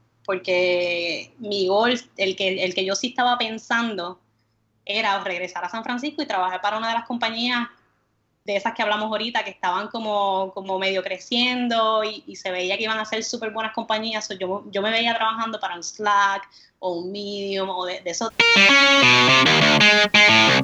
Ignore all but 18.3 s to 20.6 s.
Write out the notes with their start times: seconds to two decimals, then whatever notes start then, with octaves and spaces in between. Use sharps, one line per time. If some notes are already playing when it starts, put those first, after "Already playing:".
18.40 A#4
18.56 G3
18.70 C#4
19.02 B2
19.29 C3
19.46 D#2
19.61 D2
19.81 G#3
20.15 G#3
20.29 A2
20.47 C2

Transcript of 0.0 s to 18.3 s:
porque mi gol, el que, el que yo sí estaba pensando, era regresar a San Francisco y trabajar para una de las compañías de esas que hablamos ahorita, que estaban como, como medio creciendo y, y, se veía que iban a ser súper buenas compañías. yo, yo me veía trabajando para un Slack o un Medium o de, de esos,